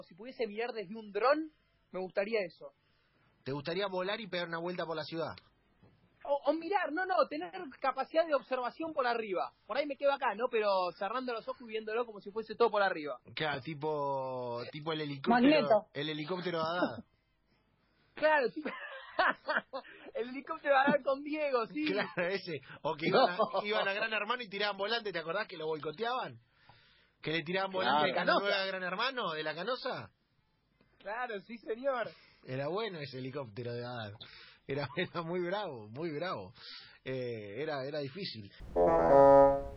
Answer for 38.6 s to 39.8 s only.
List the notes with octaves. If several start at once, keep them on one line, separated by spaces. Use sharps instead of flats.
F2
E3
E2
C#3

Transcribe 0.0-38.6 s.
si pudiese mirar desde un dron, me gustaría eso. ¿Te gustaría volar y pegar una vuelta por la ciudad? O, o mirar, no, no, tener capacidad de observación por arriba. Por ahí me quedo acá, ¿no? Pero cerrando los ojos y viéndolo como si fuese todo por arriba. Claro, tipo, tipo el helicóptero. Magneto. El helicóptero de Haddad. Claro, tipo... el helicóptero va a dar con Diego, sí. Claro, ese. O que iban a, iban a Gran Hermano y tiraban volante, ¿te acordás que lo boicoteaban? Que le tiraban volante Claro. a la nueva Gran Hermano de la Canosa. Claro, sí, señor. Era bueno ese helicóptero de Haddad. Era, era muy bravo, muy bravo. Eh, era, era difícil.